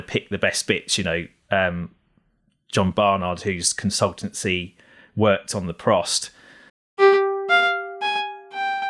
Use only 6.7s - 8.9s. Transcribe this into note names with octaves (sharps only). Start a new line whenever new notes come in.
G4
F5
G#5
G5